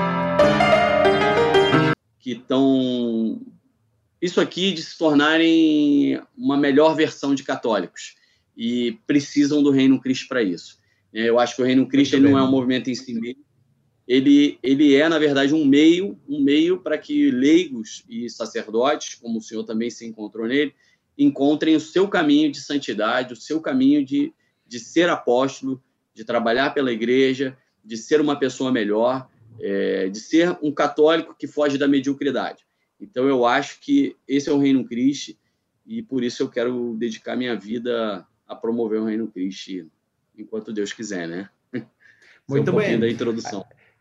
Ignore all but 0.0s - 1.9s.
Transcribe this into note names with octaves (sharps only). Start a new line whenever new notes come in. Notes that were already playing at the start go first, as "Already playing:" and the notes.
Already playing: F2 C3 D5
D2 D3 G#3 D#4 D5
F5
D#5
G4
G#4
A#4
G4
C3 D#3